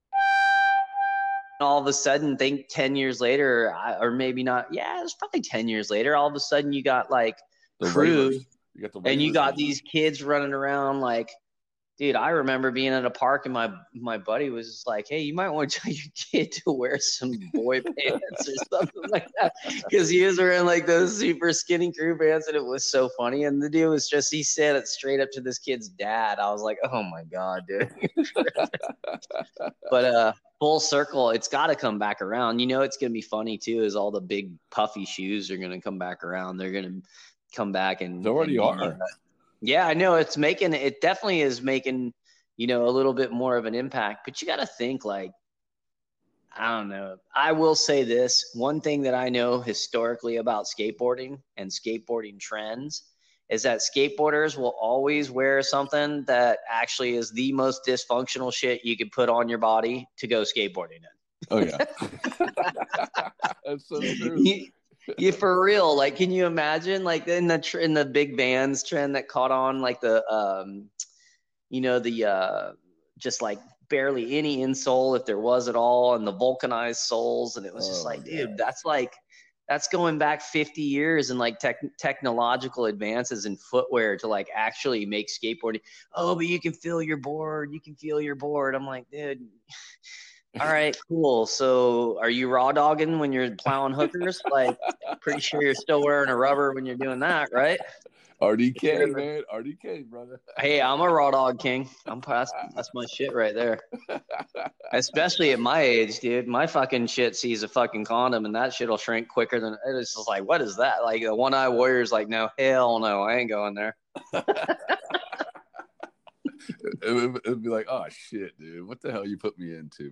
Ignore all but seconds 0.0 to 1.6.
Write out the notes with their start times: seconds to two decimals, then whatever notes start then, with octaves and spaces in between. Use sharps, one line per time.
0.14 G5
0.94 G5